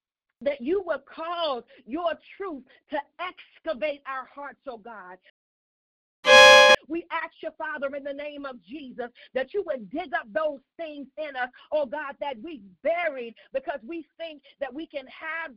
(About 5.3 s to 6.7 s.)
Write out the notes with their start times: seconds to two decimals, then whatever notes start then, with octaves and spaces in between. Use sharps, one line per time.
6.26 C5 D5 G#5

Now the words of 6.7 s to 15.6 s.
We ask you, Father, in the name of Jesus, that you would dig up those things in us, oh God, that we buried because we think that we can have